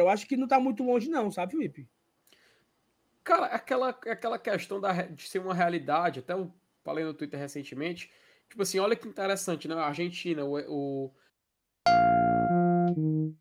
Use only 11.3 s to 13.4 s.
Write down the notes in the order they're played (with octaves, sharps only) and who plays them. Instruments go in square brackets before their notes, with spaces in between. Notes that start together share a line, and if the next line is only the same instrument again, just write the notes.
[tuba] A#1 [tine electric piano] F5
[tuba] F3
D#3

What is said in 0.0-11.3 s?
Eu acho que não tá muito longe, não, sabe, Felipe? Cara, aquela, aquela questão da, de ser uma realidade, até eu falei no Twitter recentemente. Tipo assim, olha que interessante, né? A Argentina, o, o,